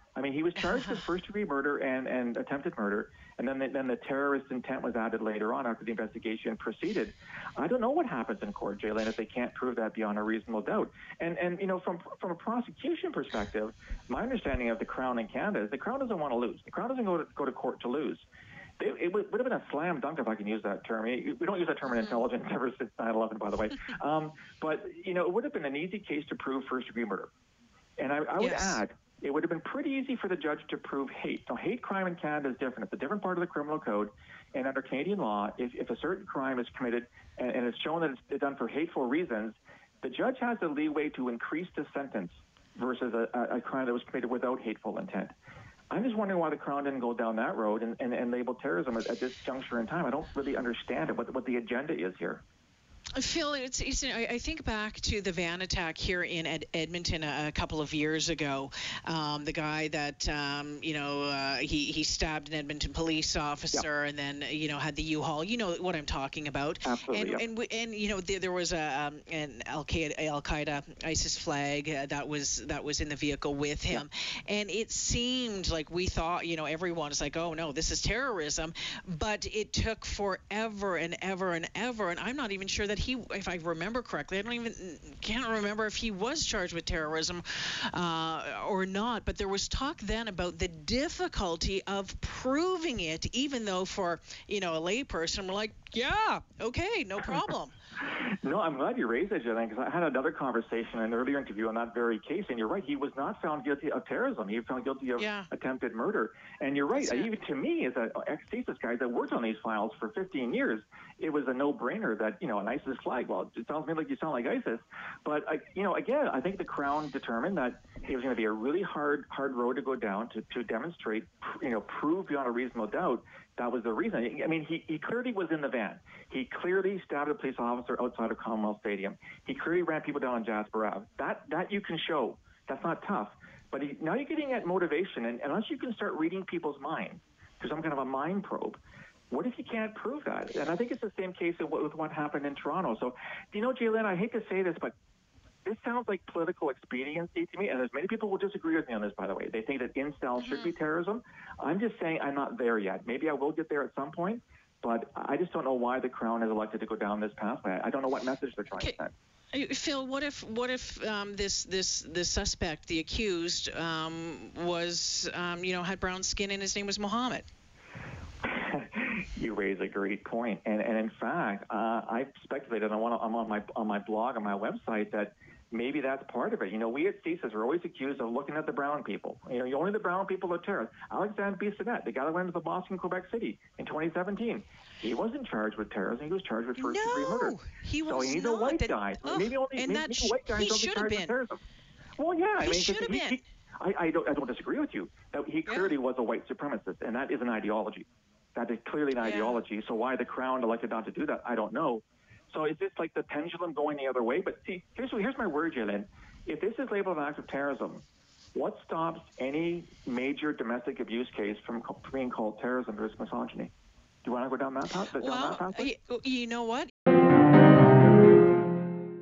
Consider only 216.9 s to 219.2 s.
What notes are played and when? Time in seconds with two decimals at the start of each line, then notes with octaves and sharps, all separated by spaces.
217.06 F3 C4
217.30 D3
217.53 G3 C4 D#4
217.76 C3
218.00 F3 G#3
218.23 F3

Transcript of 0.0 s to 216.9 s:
I mean, he was charged with first degree murder and, and attempted murder, and then the, then the terrorist intent was added later on after the investigation proceeded. I don't know what happens in court, Jalen, if they can't prove that beyond a reasonable doubt. And and you know, from from a prosecution perspective, my understanding of the Crown in Canada is the Crown doesn't want to lose. The Crown doesn't go to go to court to lose. It, it would, would have been a slam dunk if I can use that term. We don't use that term in intelligence ever since 9/11, by the way. Um, but you know, it would have been an easy case to prove first degree murder. And I, I would Yes. add, it would have been pretty easy for the judge to prove hate. Now, hate crime in Canada is different. It's a different part of the criminal code. And under Canadian law, if, if a certain crime is committed and, and it's shown that it's done for hateful reasons, the judge has the leeway to increase the sentence versus a, a, a crime that was committed without hateful intent. I'm just wondering why the Crown didn't go down that road and, and, and label terrorism at, at this juncture in time. I don't really understand it, what, what the agenda is here. Phil, it's, it's I, I think back to the van attack here in Ed, Edmonton a, a couple of years ago. Um, the guy that um, you know uh, he he stabbed an Edmonton police officer and then you know had the U-Haul. You know what I'm talking about. Absolutely, And yep. and we- and you know there, there was a um, an Al Qaeda ISIS flag uh, that was that was in the vehicle with him, and it seemed like we thought you know everyone is like oh no this is terrorism, but it took forever and ever and ever, and I'm not even sure that he, if I remember correctly, I don't even can't remember if he was charged with terrorism uh, or not. But there was talk then about the difficulty of proving it, even though for you know a layperson we're like yeah okay no problem. No, I'm glad you raised that, Jen, because I had another conversation in an earlier interview on that very case, and you're right. He was not found guilty of terrorism. He was found guilty of Yeah. attempted murder. And you're right. Even to me, as an ex-CSIS guy that worked on these files for 15 years, it was a no-brainer that, you know, an ISIS flag, well, it sounds to me like you sound like ISIS. But, I, you know, again, I think the Crown determined that it was going to be a really hard, hard road to go down to, to demonstrate, you know, prove beyond a reasonable doubt that was the reason. I mean, he, he clearly was in the van. He clearly stabbed a police officer outside of Commonwealth Stadium. He clearly ran people down on Jasper Ave. That that you can show. That's not tough. But he, now you're getting at motivation, and unless you can start reading people's minds because I'm kind of a mind probe, what if you can't prove that? And I think it's the same case with what, with what happened in Toronto. So, you know, Jalen, I hate to say this, but this sounds like political expediency to me, and there's many people who disagree with me on this, by the way. They think that incel should be terrorism. I'm just saying I'm not there yet. Maybe I will get there at some point, but I just don't know why the Crown has elected to go down this pathway. I don't know what message they're trying Okay. to send. Uh, Phil, what if what if um, this this the suspect, the accused, um, was um, you know had brown skin and his name was Mohammed? You raise a great point, and and in fact, uh, I've speculated. I want I'm on my on my blog on my website that maybe that's part of it. You know, we at CSIS are always accused of looking at the brown people. You know, only the brown people are terrorists. Alexandre Bissonnette, the guy that went to the in Quebec City in 2017, he wasn't charged with terrorism. He was charged with first degree murder. No, he so was he needs not. a white That- guy. Ugh, maybe only and maybe, that maybe sh- white guys don't should get have charged with been. terrorism. Well, yeah, I He mean, should have he- been. he- I, I, don't, I don't disagree with you. He clearly was a white supremacist, and that is an ideology. That is clearly an Yeah. ideology. So why the Crown elected not to do that, I don't know. So is this like the pendulum going the other way? But see, here's here's my word, Jalen. if this is labeled an act of terrorism, what stops any major domestic abuse case from being called terrorism versus misogyny? Do you want to go down that path? Down well, that path you know what?